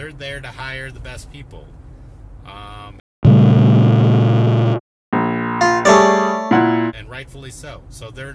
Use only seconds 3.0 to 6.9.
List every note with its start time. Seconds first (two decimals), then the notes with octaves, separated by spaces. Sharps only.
3.25 A#2 C#3 G3 A3
5.13 A#1
5.61 F4
5.85 G3 A3 G#4 C#5 D5
6.51 A#2 E4 F#5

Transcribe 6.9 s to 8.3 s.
and rightfully so. So they're